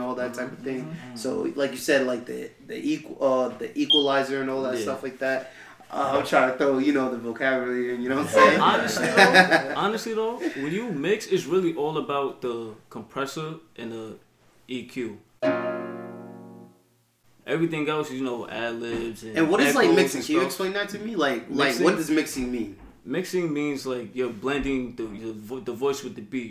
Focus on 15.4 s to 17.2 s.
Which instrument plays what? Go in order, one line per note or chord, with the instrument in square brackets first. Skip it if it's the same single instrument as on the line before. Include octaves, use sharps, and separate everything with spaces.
[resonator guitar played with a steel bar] A#2 F#3 C#4 F4 C#5 D#5